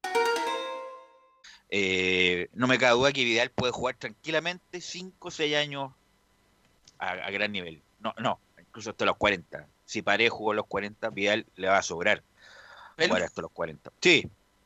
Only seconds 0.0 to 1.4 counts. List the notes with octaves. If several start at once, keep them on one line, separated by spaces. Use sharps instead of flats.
F#4
A#4
A#4
E4
C5